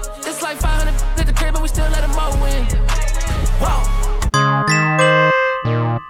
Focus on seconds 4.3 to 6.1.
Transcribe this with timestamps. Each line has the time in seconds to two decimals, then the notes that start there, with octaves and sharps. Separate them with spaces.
4.34 C#3 G#3 C6 D#6 G#6
4.68 D#3 A6 B6 E7
4.99 C5 D6 F#7
5.65 A#2 D#3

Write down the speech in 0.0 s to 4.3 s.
It's like 500 at the crib, and we still let them all win. Whoa.